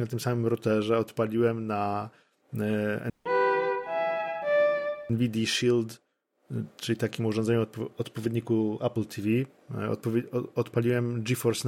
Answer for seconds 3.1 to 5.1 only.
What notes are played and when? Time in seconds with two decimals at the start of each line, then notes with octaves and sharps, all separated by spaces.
3.27 G4 B4
3.87 E5 G#5
4.44 D5